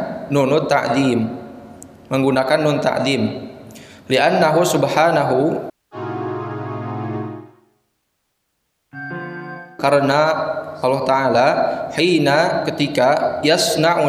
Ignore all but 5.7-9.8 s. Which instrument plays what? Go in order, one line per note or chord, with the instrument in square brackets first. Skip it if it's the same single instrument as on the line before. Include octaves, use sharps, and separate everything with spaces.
[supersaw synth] A2 C3 D#4 F4 F#4 G#4
[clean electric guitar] C#3 [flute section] F#5 G6
[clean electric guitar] D3 B3 [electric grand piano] F3 F4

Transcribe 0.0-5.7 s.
nunut ta'dim menggunakan nun ta'dim li'annahu subhanahu